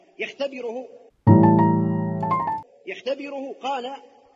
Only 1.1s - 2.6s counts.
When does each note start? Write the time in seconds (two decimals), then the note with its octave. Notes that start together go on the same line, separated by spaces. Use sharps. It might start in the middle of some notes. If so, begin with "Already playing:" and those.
1.27 A2 E3 G3 A#5
1.43 A5
1.59 A#5
2.23 A5
2.31 C6
2.40 A#5
2.47 A5